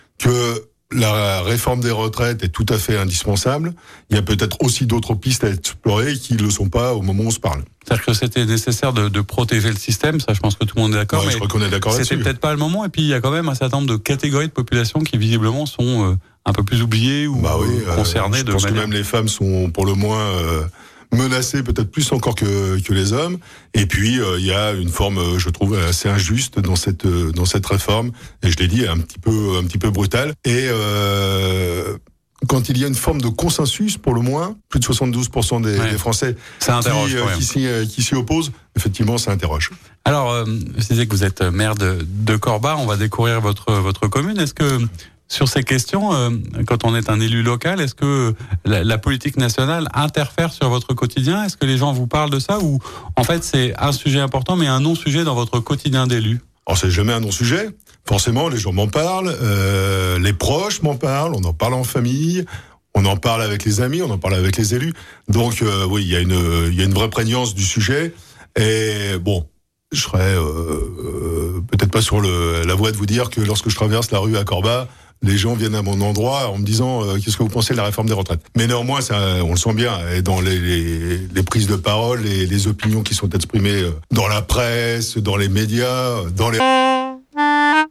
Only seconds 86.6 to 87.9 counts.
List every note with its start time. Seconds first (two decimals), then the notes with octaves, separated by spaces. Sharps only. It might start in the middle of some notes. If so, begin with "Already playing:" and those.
Already playing: C4
87.35 D4
87.73 D#4